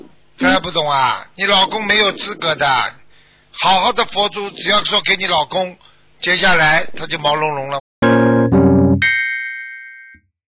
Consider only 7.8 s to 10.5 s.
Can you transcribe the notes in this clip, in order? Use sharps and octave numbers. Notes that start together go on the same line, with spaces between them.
A#2 C#4 A#4 C5 G#6
F#2 C3 G3 C#4
G6 A#6 C7 C#7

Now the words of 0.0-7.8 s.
这还不懂啊？你老公没有资格的，好好的佛珠，只要说给你老公，接下来他就毛茸茸了。